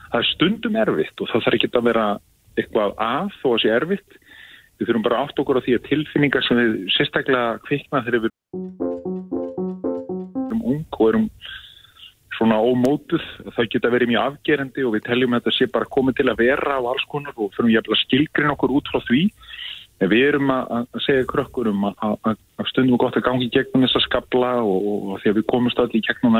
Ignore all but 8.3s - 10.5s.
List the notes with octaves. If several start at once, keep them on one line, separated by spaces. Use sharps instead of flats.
F#3
C4 F4 A4 C5
F#3
C4 F4 A4 C5
F#3
C4 F4 A4 C5
F#3
C4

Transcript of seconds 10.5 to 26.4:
erum ung og erum svona ómótuð, það geta verið mjög afgerandi og við teljum að þetta sé bara komið til að vera á alls konar og þurfum að skilgrin okkur út frá því. En við erum að, segja krökkurum að, stundum gott að gangi gegnum þessa skabla og, og, því að við komumst allir gegnum